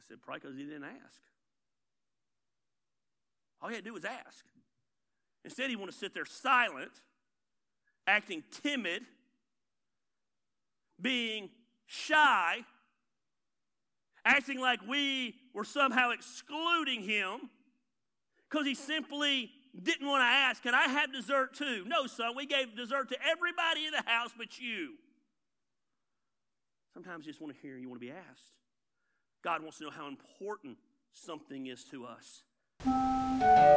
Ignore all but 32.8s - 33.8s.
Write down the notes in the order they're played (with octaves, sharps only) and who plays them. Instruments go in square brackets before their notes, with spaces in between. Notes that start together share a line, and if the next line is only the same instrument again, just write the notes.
[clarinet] C4
[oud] A3 [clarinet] F#5
[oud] D3 F3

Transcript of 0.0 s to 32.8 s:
said, Probably because he didn't ask. All he had to do was ask. Instead, he wanted to sit there silent, acting timid, being shy, acting like we were somehow excluding him because he simply didn't want to ask, Can I have dessert too? No, son, we gave dessert to everybody in the house but you. Sometimes you just want to hear, you want to be asked. God wants to know how important something is to us.